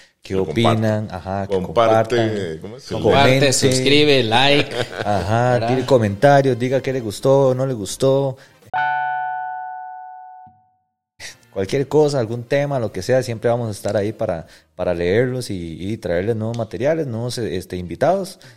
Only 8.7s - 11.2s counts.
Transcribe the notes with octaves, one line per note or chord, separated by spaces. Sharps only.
F#5 A5 F#6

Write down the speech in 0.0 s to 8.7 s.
qué opinan, ajá, que comparte, compartan, comparte, suscribe, like, ajá, tiene comentarios, diga qué le gustó, no le gustó,